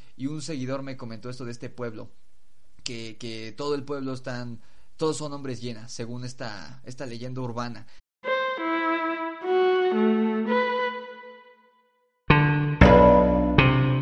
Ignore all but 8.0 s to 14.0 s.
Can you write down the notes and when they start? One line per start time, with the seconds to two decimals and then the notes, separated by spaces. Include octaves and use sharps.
8.25 C5
8.61 E4
9.44 F#4
9.95 A3
10.49 B4
12.30 D3
12.81 B1 D4 F4 B4
13.58 C3